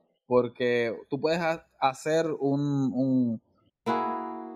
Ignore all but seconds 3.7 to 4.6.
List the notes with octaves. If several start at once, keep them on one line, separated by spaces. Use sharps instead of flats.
A#3 E4 F#4 G#4